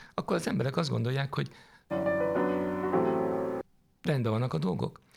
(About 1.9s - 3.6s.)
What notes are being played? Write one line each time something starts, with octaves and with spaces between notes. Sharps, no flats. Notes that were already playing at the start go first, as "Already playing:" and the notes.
Already playing: G1 F#2 E3 D5
D5
B4
F#2 F#3 B3 D4
F#4
A1 A2 F#3 A3 C4 G4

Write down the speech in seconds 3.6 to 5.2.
rendben vannak a dolgok.